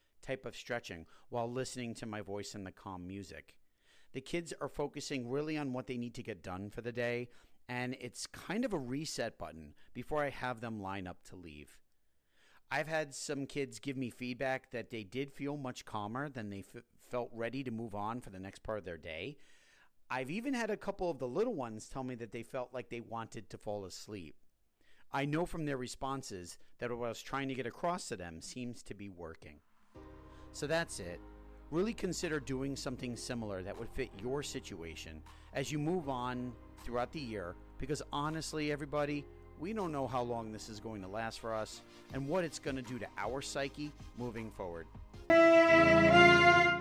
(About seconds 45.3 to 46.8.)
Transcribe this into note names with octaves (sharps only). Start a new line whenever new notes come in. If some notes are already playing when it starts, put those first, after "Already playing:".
Already playing: E4 E5
E2 C#3 G3
F4 F5